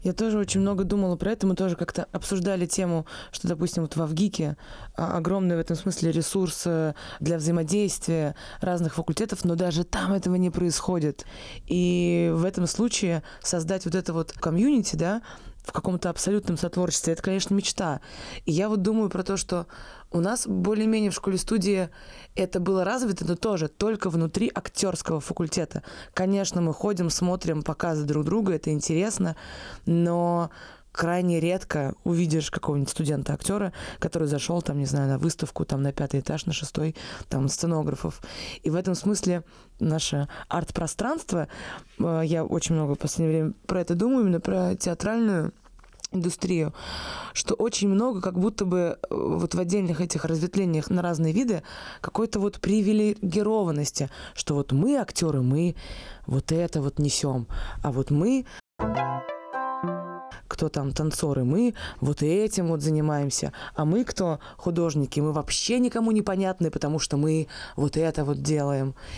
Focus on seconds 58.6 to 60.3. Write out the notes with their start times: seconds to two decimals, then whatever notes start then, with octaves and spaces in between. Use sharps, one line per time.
58.79 C2 A2 A3 E4 B4 E6
58.94 C3 C5 F5 G#5 B5
59.29 D5
59.53 C4 C5 G5
59.83 F3 D5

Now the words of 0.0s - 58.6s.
Я тоже очень много думала про это. Мы тоже как-то обсуждали тему, что, допустим, вот в Авгике а, огромный в этом смысле ресурс для взаимодействия разных факультетов, но даже там этого не происходит. И в этом случае создать вот это вот комьюнити, да, в каком-то абсолютном сотворчестве, это, конечно, мечта. И я вот думаю про то, что у нас более-менее в школе-студии это было развито, но тоже только внутри актерского факультета. Конечно, мы ходим, смотрим показы друг друга, это интересно, но крайне редко увидишь какого-нибудь студента-актера, который зашел, там, не знаю, на выставку, там, на пятый этаж, на шестой, там, сценографов. И в этом смысле наше арт-пространство, э, я очень много в последнее время про это думаю, именно про театральную индустрию, что очень много как будто бы э, вот в отдельных этих разветвлениях на разные виды какой-то вот привилегированности, что вот мы актеры, мы вот это вот несем, а вот мы,